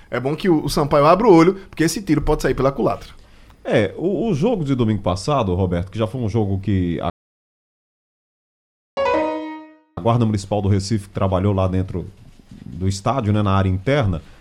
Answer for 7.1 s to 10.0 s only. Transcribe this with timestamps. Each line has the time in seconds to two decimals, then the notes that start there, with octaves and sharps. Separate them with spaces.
8.97 C#5
9.05 B4
9.13 D#4